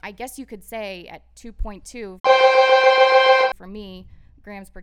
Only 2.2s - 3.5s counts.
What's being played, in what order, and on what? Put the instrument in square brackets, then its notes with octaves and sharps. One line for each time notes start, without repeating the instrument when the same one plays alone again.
[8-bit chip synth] C5 G5 C6